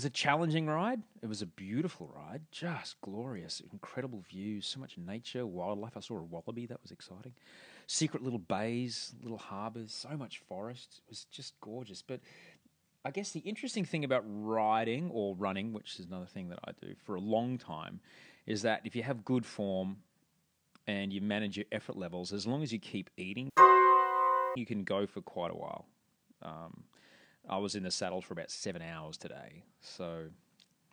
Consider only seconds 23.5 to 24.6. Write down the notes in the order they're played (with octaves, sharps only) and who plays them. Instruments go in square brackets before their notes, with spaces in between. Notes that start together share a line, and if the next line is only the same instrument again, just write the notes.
[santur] F#4 B4 C5 D#5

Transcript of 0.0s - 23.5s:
a challenging ride. It was a beautiful ride, just glorious, incredible views, so much nature, wildlife. I saw a wallaby, that was exciting. Secret little bays, little harbours, so much forest. It was just gorgeous. But I guess the interesting thing about riding or running, which is another thing that I do for a long time, is that if you have good form and you manage your effort levels, as long as you keep eating,